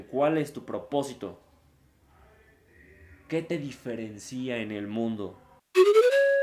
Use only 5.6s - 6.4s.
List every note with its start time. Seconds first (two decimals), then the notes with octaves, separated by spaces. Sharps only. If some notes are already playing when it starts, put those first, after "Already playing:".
5.75 F#4
5.85 G#4
5.93 A4
6.02 B4
6.11 C#5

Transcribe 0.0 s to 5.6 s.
¿Cuál es tu propósito? ¿Qué te diferencia en el mundo?